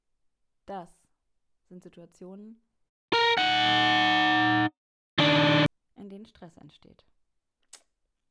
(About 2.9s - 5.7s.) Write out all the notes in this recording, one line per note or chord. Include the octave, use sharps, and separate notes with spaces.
A#4
D#4 F#5
D#3 D4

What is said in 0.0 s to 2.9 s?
das sind Situationen,